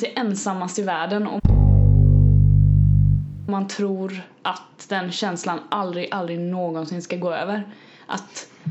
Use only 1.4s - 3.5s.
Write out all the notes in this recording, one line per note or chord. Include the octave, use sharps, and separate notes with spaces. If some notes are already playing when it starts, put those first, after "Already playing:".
D1 G1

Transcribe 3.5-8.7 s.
man tror att den känslan aldrig, aldrig någonsin ska gå över. Att